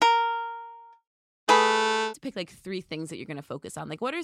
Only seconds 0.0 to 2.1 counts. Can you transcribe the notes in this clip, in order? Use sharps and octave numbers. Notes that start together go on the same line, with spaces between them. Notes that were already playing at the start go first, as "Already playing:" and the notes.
A#4
A3 G#4 B4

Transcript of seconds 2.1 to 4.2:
to pick like three things that you're going to focus on. Like, what are